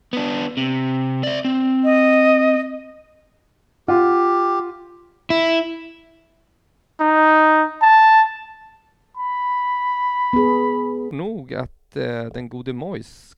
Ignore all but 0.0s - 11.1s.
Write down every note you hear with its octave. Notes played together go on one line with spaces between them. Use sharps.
B3 D4
C3
D5 E5
C4
D#5
F4 G4 F#5
E4
D#4
A5
B5
B3 G#4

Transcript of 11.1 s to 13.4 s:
nog att eh, den gode Moyes